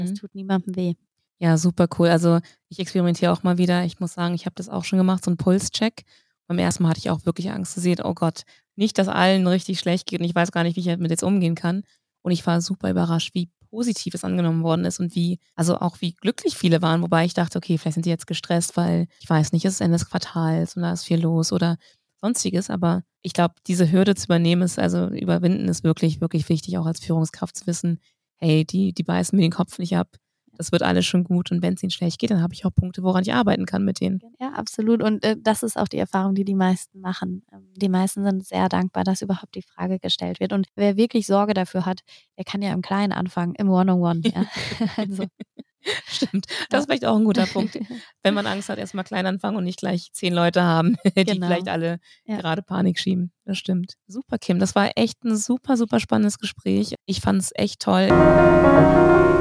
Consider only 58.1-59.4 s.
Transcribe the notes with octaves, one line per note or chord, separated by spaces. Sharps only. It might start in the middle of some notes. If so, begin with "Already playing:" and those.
Already playing: F2 D#3 F#3 F4
D#4
D#4
F4
D#4
C#4
F#2 D#3 F#3 D#4
F4
F4
F#4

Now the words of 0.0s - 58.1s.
Das tut niemandem weh. Ja, super cool. Also ich experimentiere auch mal wieder. Ich muss sagen, ich habe das auch schon gemacht, so ein Pulscheck. Beim ersten Mal hatte ich auch wirklich Angst zu sehen, oh Gott, nicht, dass allen richtig schlecht geht und ich weiß gar nicht, wie ich damit jetzt umgehen kann. Und ich war super überrascht, wie positiv es angenommen worden ist und wie, also auch wie glücklich viele waren, wobei ich dachte, okay, vielleicht sind die jetzt gestresst, weil ich weiß nicht, es ist Ende des Quartals und da ist viel los oder sonstiges. Aber ich glaube, diese Hürde zu übernehmen ist, also überwinden ist wirklich, wirklich wichtig, auch als Führungskraft zu wissen, hey, die, die beißen mir den Kopf nicht ab das wird alles schon gut. Und wenn es ihnen schlecht geht, dann habe ich auch Punkte, woran ich arbeiten kann mit denen. Ja, absolut. Und äh, das ist auch die Erfahrung, die die meisten machen. Ähm, die meisten sind sehr dankbar, dass überhaupt die Frage gestellt wird. Und wer wirklich Sorge dafür hat, der kann ja im Kleinen anfangen, im One-on-One. -on -One, ja. also. Stimmt. Das ist vielleicht auch ein guter Punkt. Wenn man Angst hat, erstmal klein anfangen und nicht gleich zehn Leute haben, die genau. vielleicht alle ja. gerade Panik schieben. Das stimmt. Super, Kim. Das war echt ein super, super spannendes Gespräch. Ich fand es echt toll.